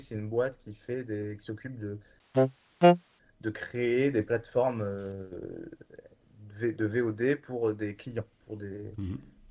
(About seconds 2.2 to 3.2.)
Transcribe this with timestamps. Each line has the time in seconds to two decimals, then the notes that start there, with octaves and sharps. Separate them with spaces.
2.36 C3
2.83 F3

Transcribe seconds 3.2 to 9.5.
de créer des plateformes de VOD pour des clients, pour des, Mhm.